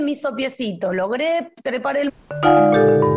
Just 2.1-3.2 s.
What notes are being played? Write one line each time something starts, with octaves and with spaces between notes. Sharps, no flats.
D3
D#4 F4 D5 F5 F#5 G#5
G#3 D5
A#2 C#3 G4 A4
D3
G2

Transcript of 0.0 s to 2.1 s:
me hizo piecito, logré trepar el